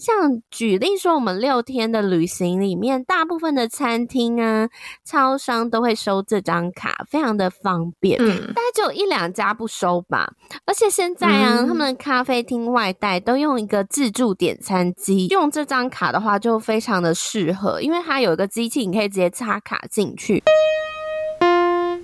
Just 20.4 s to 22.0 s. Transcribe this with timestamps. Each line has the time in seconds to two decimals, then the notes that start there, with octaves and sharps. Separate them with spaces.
20.47 D#5
21.41 F4